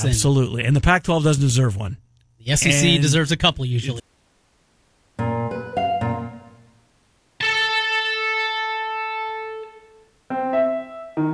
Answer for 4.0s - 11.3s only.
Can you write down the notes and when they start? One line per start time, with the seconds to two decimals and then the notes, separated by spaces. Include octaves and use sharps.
5.19 A#2
5.51 B4
5.77 F5
6.01 A#2
7.41 A4 A5
10.30 C4
10.53 E5
11.17 D#3